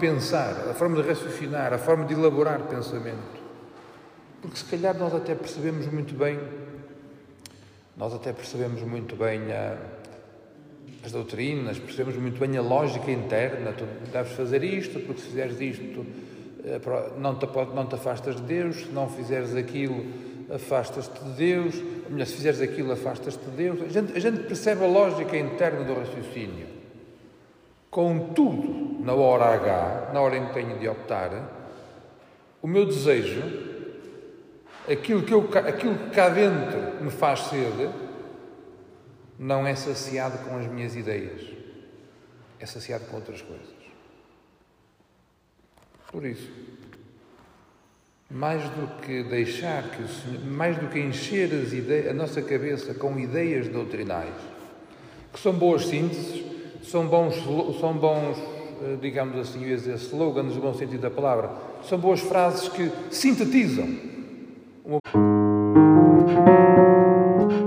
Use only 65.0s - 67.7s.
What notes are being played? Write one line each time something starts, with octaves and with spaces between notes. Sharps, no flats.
G#2
D#3
F3
F3
F3
F#3
F#3
G#3